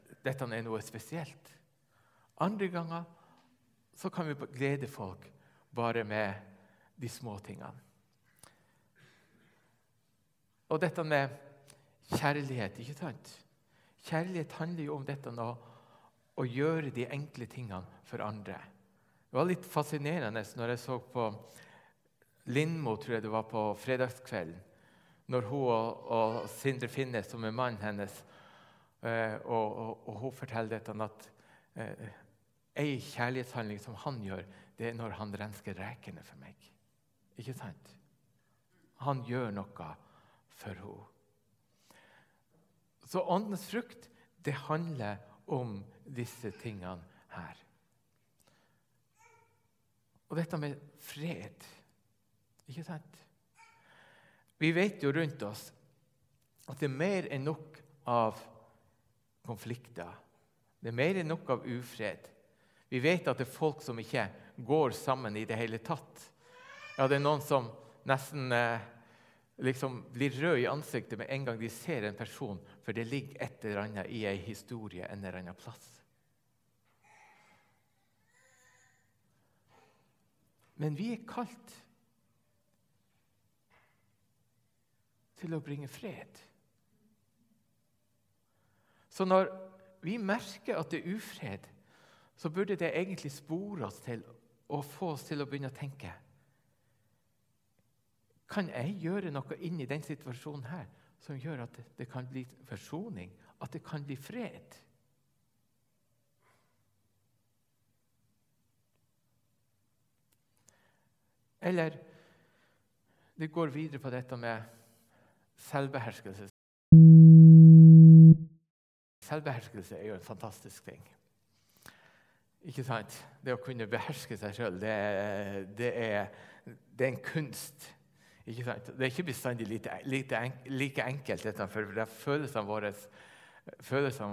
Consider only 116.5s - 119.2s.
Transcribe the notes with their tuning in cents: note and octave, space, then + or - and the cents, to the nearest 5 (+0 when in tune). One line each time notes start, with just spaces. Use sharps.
E3 -35